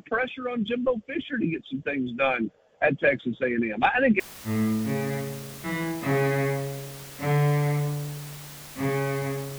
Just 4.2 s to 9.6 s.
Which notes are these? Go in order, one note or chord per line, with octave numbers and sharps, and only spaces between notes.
A2
C#3
E3
C#3
D3
C#3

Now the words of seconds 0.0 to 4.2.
of pressure on Jimbo Fisher to get some things done at Texas A&M. I think